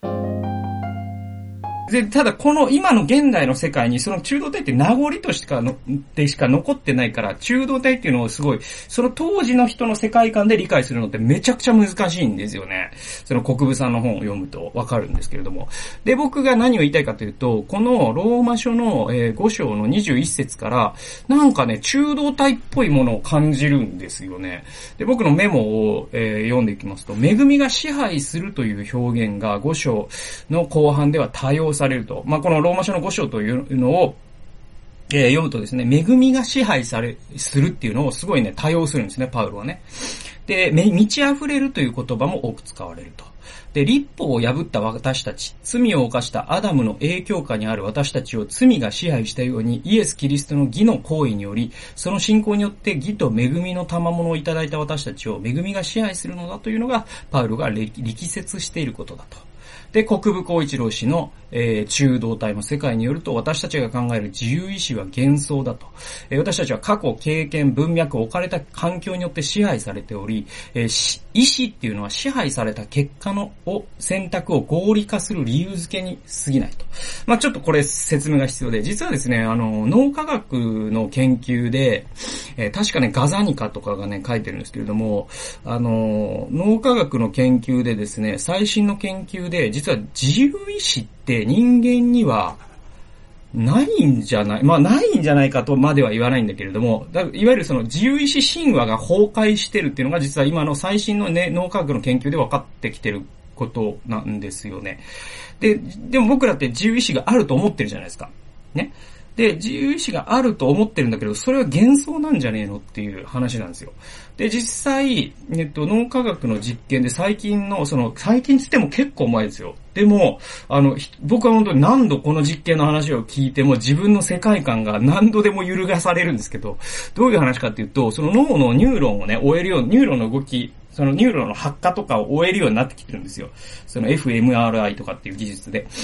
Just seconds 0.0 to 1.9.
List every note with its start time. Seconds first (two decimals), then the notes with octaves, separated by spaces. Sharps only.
0.03 G2 F3 G#3 C4 F4 D5
0.24 D#5
0.43 G5
0.64 G5
0.83 F5
1.64 G#5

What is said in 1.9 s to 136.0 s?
で、ただ、この、今の現代の世界に、その中道体って名残としかの、でしか残ってないから、中道体っていうのをすごい、その当時の人の世界観で理解するのってめちゃくちゃ難しいんですよね。その国分さんの本を読むとわかるんですけれども。で、僕が何を言いたいかというと、このローマ書の、えー、5章の21節から、なんかね、中道体っぽいものを感じるんですよね。で、僕のメモを、え読んでいきますと、恵みが支配するという表現が5章 の後半では多用されると。まあ、このローマ書の5章というのを、えー、読むとですね、恵みが支配され、するっていうのをすごいね、多用するんですね、パウロはね。で、満ち溢れるという言葉も多く使われると。で、立法を破った私たち、罪を犯したアダムの影響下にある私たちを罪が支配したように、イエス・キリストの義の行為により、その信仰によって義と恵みの賜物をいただいた私たちを恵みが支配するのだというのが、パウロが力説していることだと。で、国分光一郎氏の、えー、中道体の世界によると、私たちが考える自由意志は幻想だと。えー、私たちは過去、経験、文脈、置かれた環境によって支配されており、えー、意志っていうのは支配された結果のを選択を合理化する理由付けに過ぎないと。まあちょっとこれ説明が必要で、実はですね、あの、脳科学の研究で、えー、確かね、ガザニカとかがね、書いてるんですけれども、あの、脳科学の研究でですね、最新の研究で、実は自由意志って人間にはないんじゃない、まあないんじゃないかとまでは言わないんだけれども、いわゆるその自由意志神話が崩壊してるっていうのが実は今の最新のね、脳科学の研究で分かってきてることなんですよね。で、でも僕らって自由意志があると思ってるじゃないですか。ね。で、自由意志があると思ってるんだけど、それは幻想なんじゃねえのっていう話なんですよ。で、実際、えっと、脳科学の実験で最近の、その、最近つっても結構前ですよ。でも、あの、僕は本当に何度この実験の話を聞いても自分の世界観が何度でも揺るがされるんですけど、どういう話かっていうと、その脳のニューロンをね、追えるよう、ニューロンの動き、そのニューロンの発火とかを追えるようになってきてるんですよ。その fMRI とかっていう技術で。